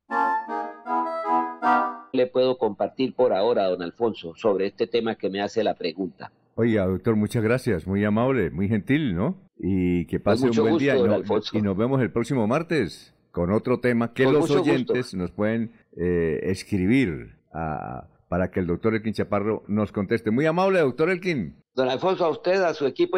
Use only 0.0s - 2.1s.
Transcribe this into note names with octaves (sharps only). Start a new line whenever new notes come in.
A#3 C#4 F4 A5
A#3 D#4 G#4
B3 E4 G#4 F5
E5
B3 E4 G#4
B3 D#4 G4 F5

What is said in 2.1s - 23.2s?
le puedo compartir por ahora, don Alfonso, sobre este tema que me hace la pregunta. Oiga, doctor, muchas gracias, muy amable, muy gentil, ¿no? Y que pase un buen día y, nos vemos el próximo martes con otro tema que los oyentes nos pueden eh, escribir a para que el doctor Elkin Chaparro nos conteste. Muy amable, doctor Elkin. Don Alfonso, a usted, a su equipo